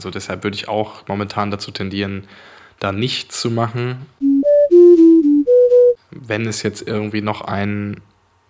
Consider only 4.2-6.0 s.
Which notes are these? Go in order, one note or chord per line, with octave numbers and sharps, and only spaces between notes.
C#4
D5
F4
E4
D4
B4
B4